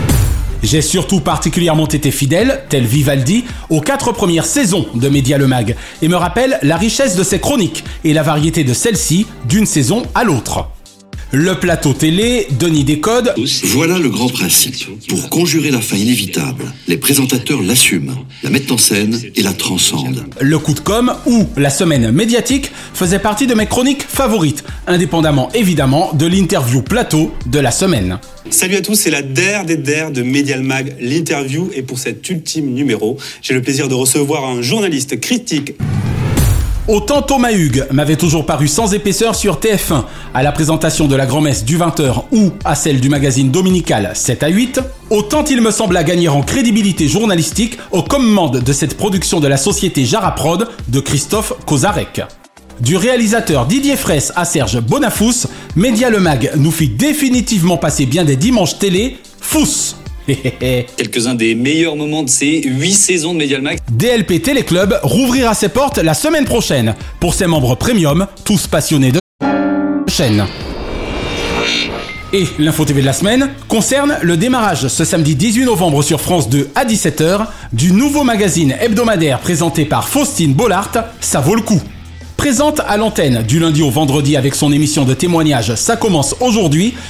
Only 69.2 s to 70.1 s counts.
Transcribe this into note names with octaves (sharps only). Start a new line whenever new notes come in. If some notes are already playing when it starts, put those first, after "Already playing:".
D#2 G3 C#4 D4 F5 G#5